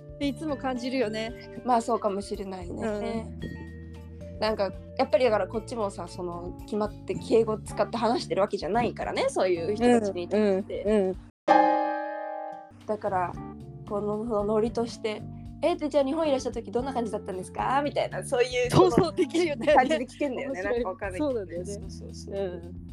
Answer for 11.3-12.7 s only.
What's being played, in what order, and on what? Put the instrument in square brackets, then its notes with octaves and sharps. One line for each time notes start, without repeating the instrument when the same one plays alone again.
[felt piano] D#4 C5 D5 D#5 G5 G#5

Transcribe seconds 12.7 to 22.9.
だからこのノリとして「えでじゃあ日本いらっしゃった時どんな感じだったんですか?」みたいなそういうそうそうできるよね。感じで聞けんだよね。なんかわかんないけど。そうなんだよね。そうそうそうう。ん。